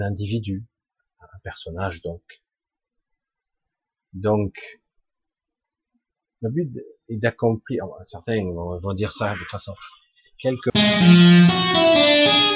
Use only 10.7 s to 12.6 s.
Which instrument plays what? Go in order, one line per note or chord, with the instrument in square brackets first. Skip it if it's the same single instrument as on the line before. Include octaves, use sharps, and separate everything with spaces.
[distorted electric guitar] G#3
F3
F#4
E4
D4
G#4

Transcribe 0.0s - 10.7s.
individu, un personnage donc. Donc, le but est d'accomplir, certains vont dire ça de façon, quelque